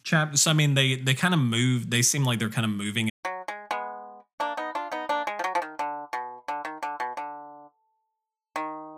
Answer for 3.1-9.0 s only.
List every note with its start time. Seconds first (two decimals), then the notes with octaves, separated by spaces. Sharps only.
3.25 F#3
3.48 G#3
3.71 G#3 B3
4.40 A#3 D4
4.57 B3 D#4
4.75 D4 F4
4.92 B3 D#4
5.09 A#3 D4
5.27 G#3
5.39 F3
5.44 F#3
5.55 F3
5.62 D#3
5.79 D3
6.13 B2
6.48 D3
6.65 D#3
6.83 D3
7.00 B2
7.17 D3
8.56 D#3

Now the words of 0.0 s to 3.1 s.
chapter. So I mean they they kind of move they seem like they're kind of moving